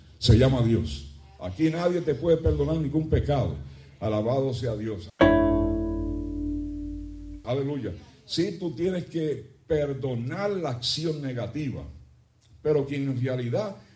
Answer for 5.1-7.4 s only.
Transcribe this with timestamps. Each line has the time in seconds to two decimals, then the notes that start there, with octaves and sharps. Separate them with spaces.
5.21 G1 F2 A3 D4 E4 C#5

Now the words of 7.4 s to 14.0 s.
Aleluya. Si tú tienes que perdonar la acción negativa, pero quien en realidad